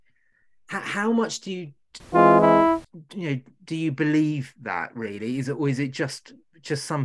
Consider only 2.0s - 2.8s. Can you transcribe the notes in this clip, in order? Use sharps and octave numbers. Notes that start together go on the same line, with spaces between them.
E3 G#3 C4 F4
E4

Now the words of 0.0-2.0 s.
how, how much do you